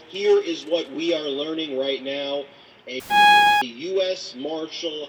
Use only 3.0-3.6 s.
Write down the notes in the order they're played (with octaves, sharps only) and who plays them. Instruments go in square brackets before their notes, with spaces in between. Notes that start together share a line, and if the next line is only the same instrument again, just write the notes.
[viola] G#5